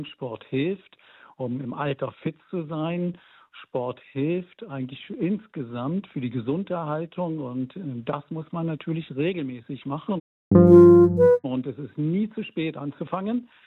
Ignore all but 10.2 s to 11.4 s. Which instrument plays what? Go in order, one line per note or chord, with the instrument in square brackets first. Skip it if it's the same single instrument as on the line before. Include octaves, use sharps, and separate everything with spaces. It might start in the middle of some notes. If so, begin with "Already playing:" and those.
[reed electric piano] G2 F3
[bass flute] F4
B4